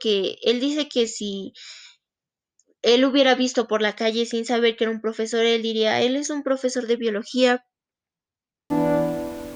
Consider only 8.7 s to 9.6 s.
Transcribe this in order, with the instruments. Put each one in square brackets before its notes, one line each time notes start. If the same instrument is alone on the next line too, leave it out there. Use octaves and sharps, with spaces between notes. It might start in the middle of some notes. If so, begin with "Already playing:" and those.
Already playing: [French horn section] E3 B3 D4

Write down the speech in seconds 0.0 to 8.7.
que él dice que si él hubiera visto por la calle sin saber que era un profesor, él diría, él es un profesor de biología.